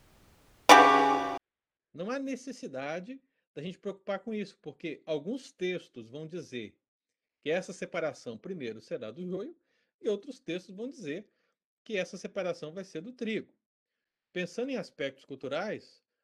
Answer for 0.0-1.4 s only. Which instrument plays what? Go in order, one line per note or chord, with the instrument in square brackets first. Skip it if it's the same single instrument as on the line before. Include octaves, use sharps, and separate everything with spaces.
[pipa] C#3 F#4 G4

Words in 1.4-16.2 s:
Não há necessidade da gente preocupar com isso, porque alguns textos vão dizer que essa separação primeiro será do joio e outros textos vão dizer que essa separação vai ser do trigo. Pensando em aspectos culturais,